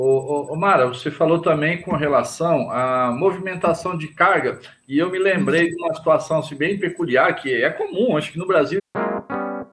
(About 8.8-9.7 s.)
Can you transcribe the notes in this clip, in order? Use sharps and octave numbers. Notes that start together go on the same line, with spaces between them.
F#3 G#3 A#3 C4 E4 F4
G3 B3 C#4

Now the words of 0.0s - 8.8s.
Ô, ô, ô, Mara, você falou também com relação à movimentação de carga, e eu me lembrei de uma situação assim, bem peculiar, que é comum, acho que no Brasil